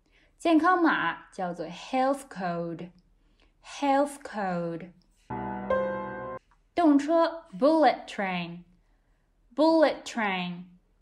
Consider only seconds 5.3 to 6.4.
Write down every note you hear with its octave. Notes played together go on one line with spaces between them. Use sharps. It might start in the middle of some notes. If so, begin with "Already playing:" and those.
Already playing: C2 B2 G3
C5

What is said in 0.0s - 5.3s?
健康码叫做 health code。health code。